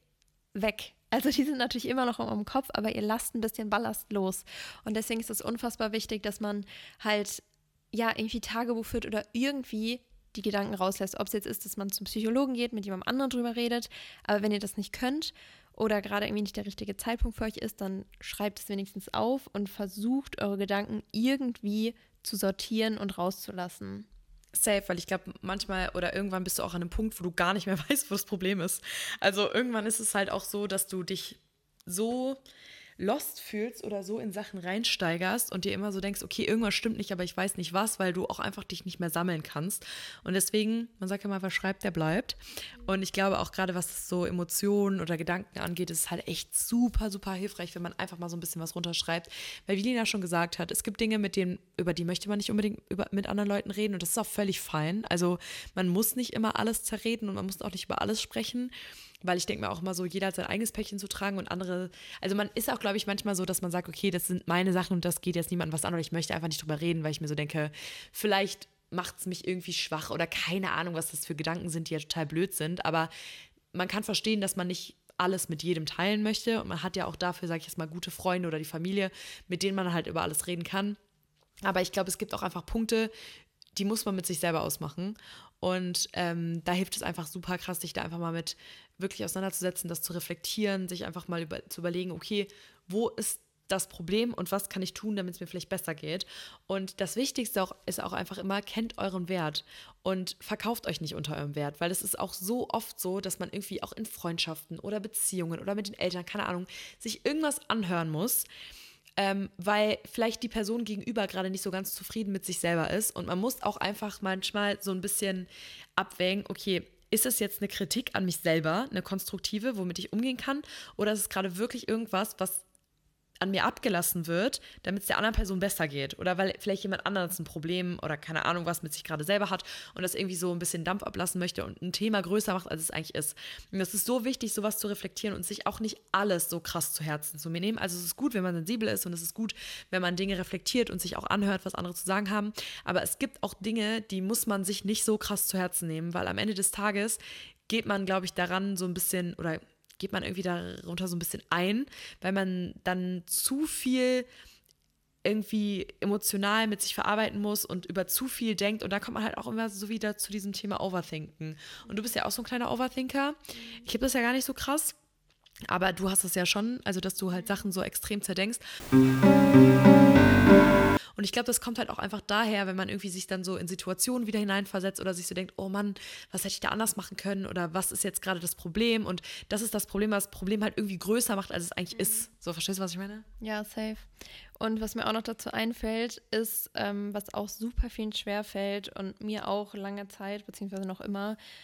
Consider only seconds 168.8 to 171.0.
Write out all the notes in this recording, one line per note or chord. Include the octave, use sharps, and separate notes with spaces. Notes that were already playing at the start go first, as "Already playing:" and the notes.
C3
G3 C#4
C3
G3 C#4
G1
G2 G3